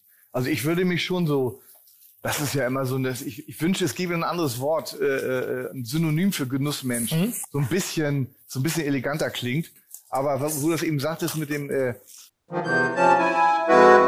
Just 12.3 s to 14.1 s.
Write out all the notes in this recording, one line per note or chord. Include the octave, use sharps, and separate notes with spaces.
G2 D#3 F3
E2 C3 E3 G6
C3 F3 C#4 A5
E4 G#5
F2 G#3 E4 F#4 B4